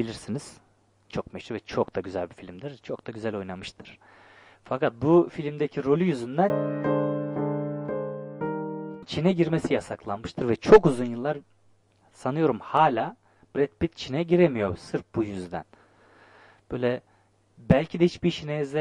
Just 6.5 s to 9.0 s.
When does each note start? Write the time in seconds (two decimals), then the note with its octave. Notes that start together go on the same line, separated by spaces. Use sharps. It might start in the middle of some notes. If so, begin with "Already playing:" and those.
Already playing: D3 G#3 D4 C5 D#5
6.84 D3 G#3 D4 C5
7.36 D3 G#3 D4
7.88 D3 G#3 D4 C5
8.41 D#3 G3 A#4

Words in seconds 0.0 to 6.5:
bilirsiniz. Çok meşhur ve çok da güzel bir filmdir. Çok da güzel oynamıştır. Fakat bu filmdeki rolü yüzünden